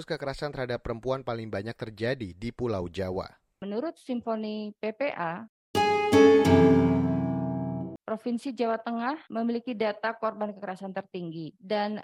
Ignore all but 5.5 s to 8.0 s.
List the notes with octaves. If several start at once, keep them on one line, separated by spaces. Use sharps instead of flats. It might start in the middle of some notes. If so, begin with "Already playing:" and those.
G#4 G#5
G#3 C#4 A4
F#2 C3 E3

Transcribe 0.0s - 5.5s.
kekerasan terhadap perempuan paling banyak terjadi di Pulau Jawa. Menurut Simfoni PPA,